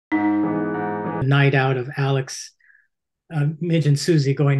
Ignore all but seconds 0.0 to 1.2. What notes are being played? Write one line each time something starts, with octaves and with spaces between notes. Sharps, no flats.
G#2 D#4
E3 G#3 B3
G#2
E3 G#3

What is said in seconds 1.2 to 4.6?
night out of Alex, uh, Midge, and Susie going